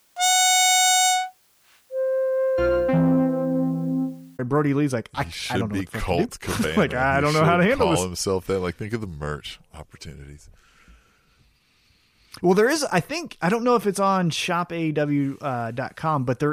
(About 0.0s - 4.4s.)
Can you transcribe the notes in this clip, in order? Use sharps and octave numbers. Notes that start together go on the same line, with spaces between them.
F#5
C5
B1 F4 F6
E3 C4